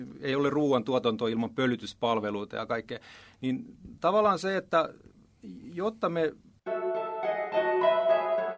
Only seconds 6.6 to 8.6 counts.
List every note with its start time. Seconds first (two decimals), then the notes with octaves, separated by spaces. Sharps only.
6.66 F#4 A4 E5
6.94 A4 E5 A5
7.23 G#4 D#5 F#5
7.52 F#4 A4 D#5 A5
7.81 B4 E5 B5
8.09 G#4 C#5 E5
8.38 A4 C#5 F#5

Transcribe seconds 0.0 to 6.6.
ei ole ruoantuotanto ilman pölytyspalveluita ja kaikkea, niin tavallaan se, että jotta me